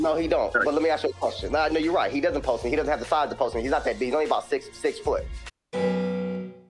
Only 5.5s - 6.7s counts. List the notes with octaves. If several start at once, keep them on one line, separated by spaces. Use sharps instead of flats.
B1 F#2 B4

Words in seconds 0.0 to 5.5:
No, he don't. But let me ask you a question. No, no, you're right. He doesn't post me. He doesn't have the size to post me. He's not that big. He's only about six six foot.